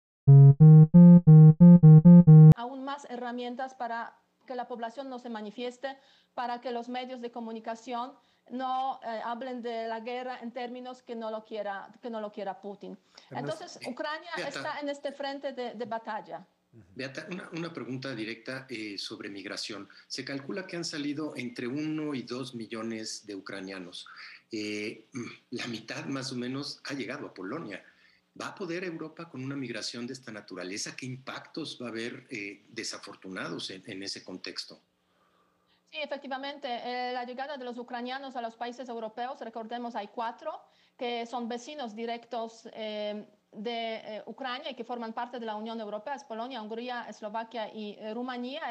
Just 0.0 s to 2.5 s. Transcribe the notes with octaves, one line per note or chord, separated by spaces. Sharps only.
C#3
D#3
F3
D#3
F3
D#3
F3
D#3